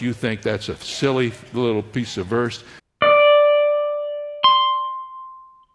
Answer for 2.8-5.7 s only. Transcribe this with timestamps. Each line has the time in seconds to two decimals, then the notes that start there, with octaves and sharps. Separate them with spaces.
3.02 D5
4.44 C6